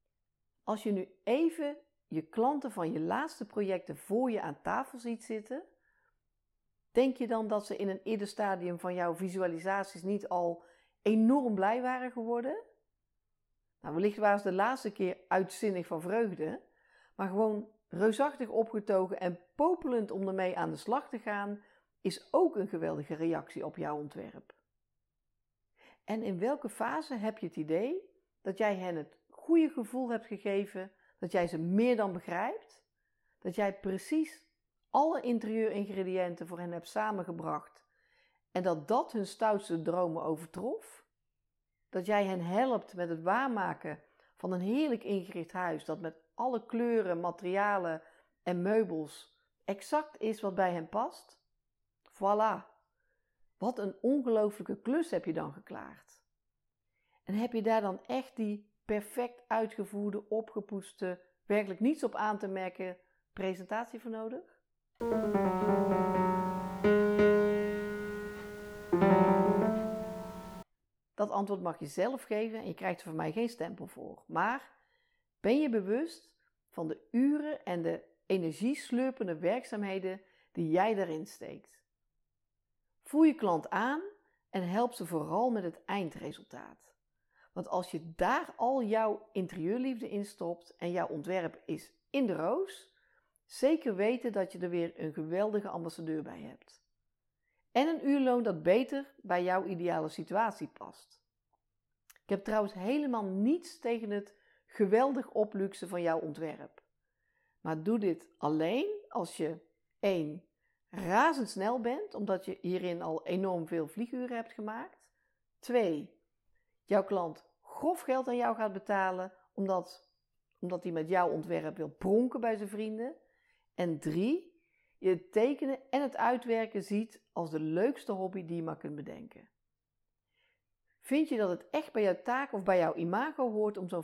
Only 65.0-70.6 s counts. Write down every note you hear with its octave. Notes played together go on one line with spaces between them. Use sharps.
A#3
A3
G#3
G3
F#3
G#3
G3
F#3
F#3
G#3
G#3
F3
G3
F#3
G3
G#3
A3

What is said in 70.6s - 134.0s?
Dat antwoord mag je zelf geven en je krijgt er van mij geen stempel voor. Maar ben je bewust van de uren en de energieslurpende werkzaamheden die jij daarin steekt. Voer je klant aan en help ze vooral met het eindresultaat. Want als je daar al jouw interieurliefde in stopt en jouw ontwerp is in de roos, zeker weten dat je er weer een geweldige ambassadeur bij hebt. En een uurloon dat beter bij jouw ideale situatie past. Ik heb trouwens helemaal niets tegen het geweldig opluxen van jouw ontwerp. Maar doe dit alleen als je 1. razendsnel bent, omdat je hierin al enorm veel vlieguren hebt gemaakt. 2. Jouw klant grof geld aan jou gaat betalen, omdat, omdat hij met jouw ontwerp wil pronken bij zijn vrienden. En 3. Je het tekenen en het uitwerken ziet als de leukste hobby die je maar kunt bedenken. Vind je dat het echt bij jouw taak of bij jouw imago hoort om zo'n